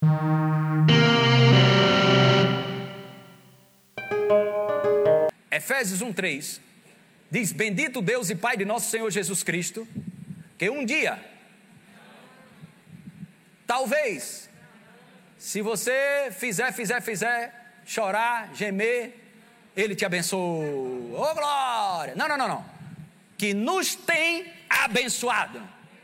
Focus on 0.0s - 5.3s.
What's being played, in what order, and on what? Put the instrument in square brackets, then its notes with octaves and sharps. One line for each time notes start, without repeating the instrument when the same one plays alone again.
[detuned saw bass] D#3
[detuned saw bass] C3 [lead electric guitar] A#3
[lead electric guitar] G3 F#4
[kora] G5
G#4
G#3
D4
G#4
D#3